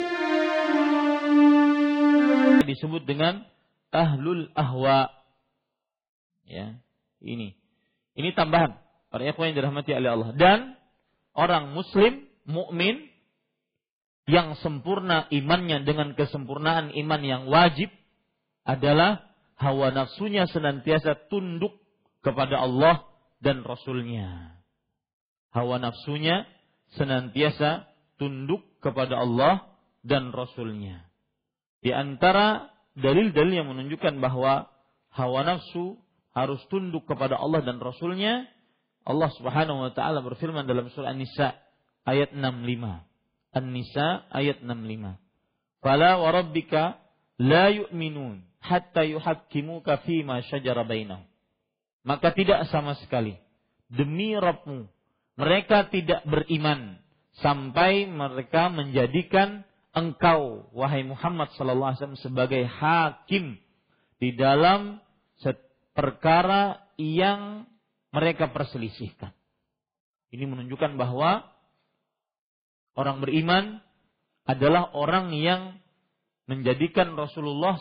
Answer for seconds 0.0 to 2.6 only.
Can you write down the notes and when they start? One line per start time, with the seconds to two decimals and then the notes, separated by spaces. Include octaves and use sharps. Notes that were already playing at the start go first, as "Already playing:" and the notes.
Already playing: F4
0.09 D#4
0.60 D4
2.13 C4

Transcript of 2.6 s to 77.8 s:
disebut dengan ahlul ahwa. Ya, ini. Ini tambahan para ikhwan yang dirahmati oleh Allah dan orang muslim mukmin yang sempurna imannya dengan kesempurnaan iman yang wajib adalah hawa nafsunya senantiasa tunduk kepada Allah dan Rasulnya. Hawa nafsunya senantiasa tunduk kepada Allah dan Rasulnya. Di antara dalil-dalil yang menunjukkan bahwa hawa nafsu harus tunduk kepada Allah dan Rasulnya, Allah Subhanahu wa taala berfirman dalam surah An-Nisa ayat 65. An-Nisa ayat 65. Fala wa rabbika la yu'minun hatta yuhakkimuka ma syajara bainahum. Maka tidak sama sekali demi Rabbmu mereka tidak beriman sampai mereka menjadikan engkau wahai Muhammad sallallahu alaihi wasallam sebagai hakim di dalam perkara yang mereka perselisihkan. Ini menunjukkan bahwa Orang beriman adalah orang yang menjadikan Rasulullah